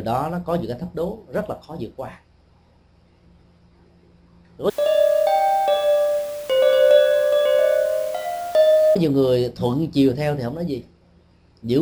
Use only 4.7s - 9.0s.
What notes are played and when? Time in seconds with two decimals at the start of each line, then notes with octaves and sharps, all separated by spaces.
4.78 D5
4.86 D#5
5.27 G5
5.68 D5
6.50 C5
6.62 D5
6.73 C5
6.91 D5
7.32 D5
7.45 C5
7.59 D#5
8.15 F5
8.55 D#5